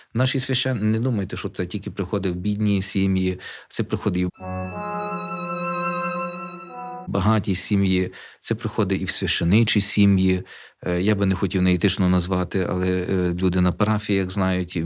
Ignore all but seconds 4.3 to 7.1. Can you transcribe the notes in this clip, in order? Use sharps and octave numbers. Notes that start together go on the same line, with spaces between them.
F#2 F#3 E6
F3 F#3 G#3
C5
B3